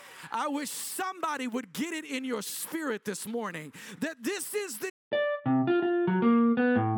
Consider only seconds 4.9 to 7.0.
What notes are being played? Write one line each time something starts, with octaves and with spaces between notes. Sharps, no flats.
D5
C3
F4
F4
F#3
A#3
B3
A2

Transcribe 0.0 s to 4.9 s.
I wish somebody would get it in your spirit this morning that this is the